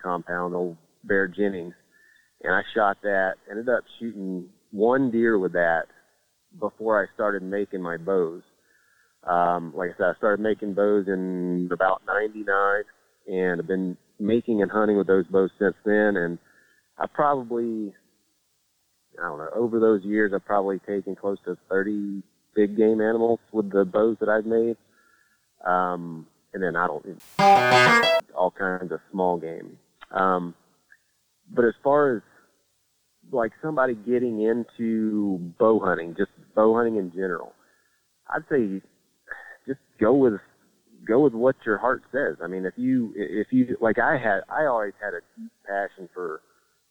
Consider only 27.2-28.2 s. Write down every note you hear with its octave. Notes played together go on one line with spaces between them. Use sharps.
G3
B2
B2
A#3
E5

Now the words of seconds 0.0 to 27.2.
compound, old Bear Jennings, and I shot that. Ended up shooting one deer with that before I started making my bows um, like I said, I started making bows in about 99 and I've been making and hunting with those bows since then. And I probably, I don't know, over those years, I've probably taken close to 30 big game animals with the bows that I've made. Um, and then I don't,